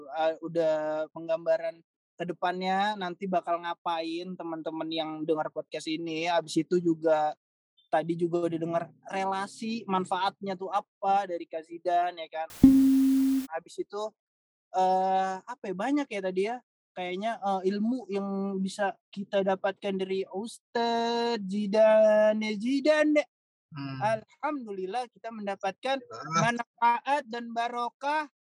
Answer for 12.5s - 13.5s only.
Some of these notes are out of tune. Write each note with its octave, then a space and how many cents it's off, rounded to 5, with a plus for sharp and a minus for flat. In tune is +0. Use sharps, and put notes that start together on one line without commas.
C4 +40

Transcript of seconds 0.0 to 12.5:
eh, udah penggambaran ke depannya nanti bakal ngapain teman-teman yang dengar podcast ini. Habis itu juga tadi juga udah dengar relasi manfaatnya tuh apa dari Kazidan ya kan.